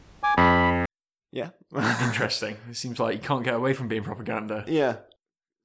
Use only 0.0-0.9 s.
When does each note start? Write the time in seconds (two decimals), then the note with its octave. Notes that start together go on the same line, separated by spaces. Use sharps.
0.23 G#5 D6
0.37 F2 B5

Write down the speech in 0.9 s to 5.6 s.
Yeah. Interesting. it seems like you can't get away from being propaganda. yeah.